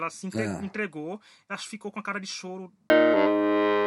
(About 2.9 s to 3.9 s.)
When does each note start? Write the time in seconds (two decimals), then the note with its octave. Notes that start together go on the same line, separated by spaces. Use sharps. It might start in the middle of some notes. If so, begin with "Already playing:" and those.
Already playing: A#2 D#4
3.15 G2
3.26 G#2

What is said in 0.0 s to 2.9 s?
Ela se é. entregou, ela ficou com a cara de choro